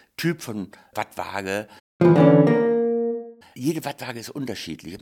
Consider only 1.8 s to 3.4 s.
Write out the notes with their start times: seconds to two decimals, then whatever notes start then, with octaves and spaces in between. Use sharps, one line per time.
2.01 E3 F3
2.16 D3 E3 C#4
2.47 A#3